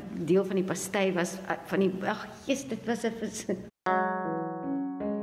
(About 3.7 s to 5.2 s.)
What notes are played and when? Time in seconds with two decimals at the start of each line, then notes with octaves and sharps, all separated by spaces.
3.86 F#3 G#3
4.25 E3
4.63 C#4
5.00 G#3